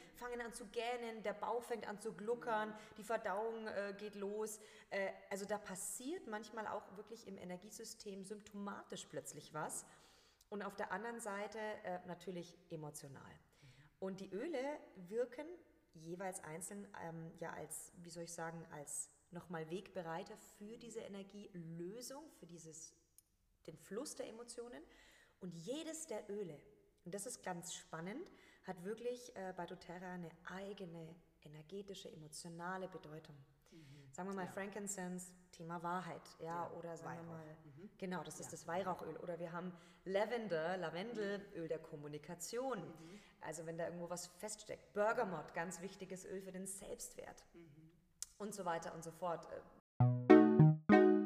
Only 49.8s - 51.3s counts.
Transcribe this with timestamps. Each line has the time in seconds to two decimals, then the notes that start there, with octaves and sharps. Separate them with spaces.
50.00 B2
50.30 A3 D#4 F#4
50.59 D#3
50.89 G#3 D#4 F#4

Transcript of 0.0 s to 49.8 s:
fangen an zu gähnen, der Bauch fängt an zu gluckern, die Verdauung äh, geht los. Äh, also da passiert manchmal auch wirklich im Energiesystem symptomatisch plötzlich was. Und auf der anderen Seite äh, natürlich emotional. Und die Öle wirken jeweils einzeln ähm, ja als, wie soll ich sagen, als nochmal Wegbereiter für diese Energielösung, für dieses den Fluss der Emotionen. Und jedes der Öle, und das ist ganz spannend, hat wirklich äh, bei doTERRA eine eigene energetische, emotionale Bedeutung. Mhm. Sagen wir mal ja. Frankincense, Thema Wahrheit, ja, ja oder sagen Weihrauch. wir mal, mhm. genau, das ist ja. das Weihrauchöl. Oder wir haben Lavender, Lavendelöl der Kommunikation. Mhm. Also wenn da irgendwo was feststeckt. Bergamot, ganz wichtiges Öl für den Selbstwert. Mhm. Und so weiter und so fort. Äh,